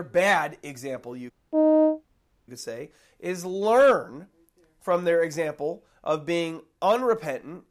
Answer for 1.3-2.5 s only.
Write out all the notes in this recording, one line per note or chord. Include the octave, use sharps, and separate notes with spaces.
D#4